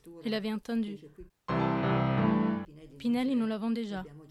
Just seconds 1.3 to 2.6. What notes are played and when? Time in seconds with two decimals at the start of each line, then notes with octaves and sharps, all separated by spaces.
1.48 C2 C3 E3 C6
1.60 A5
1.83 C2 C3 E3
2.17 G2 E3 A3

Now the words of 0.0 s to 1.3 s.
Elle avait entendu.